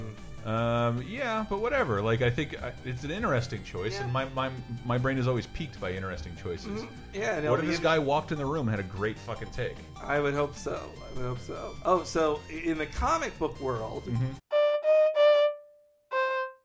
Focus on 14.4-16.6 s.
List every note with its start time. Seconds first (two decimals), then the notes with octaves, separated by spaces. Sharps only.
14.52 D5
14.84 D#5
15.16 D5
16.12 C5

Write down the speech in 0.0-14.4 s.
Um, yeah, but whatever. Like I think uh, it's an interesting choice, Yeah. and my, my my brain is always piqued by interesting choices. yeah and What if this guy walked in the room and had a great fucking take? I would hope so. I would hope so. Oh, so in the comic book world, Mm-hmm.